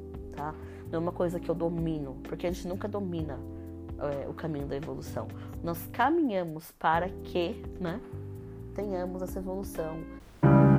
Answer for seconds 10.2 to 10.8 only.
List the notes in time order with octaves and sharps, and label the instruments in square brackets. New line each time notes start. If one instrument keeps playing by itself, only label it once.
[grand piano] C#2 C#3 E3 G3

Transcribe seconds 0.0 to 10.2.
tá? Não é uma coisa que eu domino, porque a gente nunca domina é, o caminho da evolução. Nós caminhamos para que, né, tenhamos essa evolução,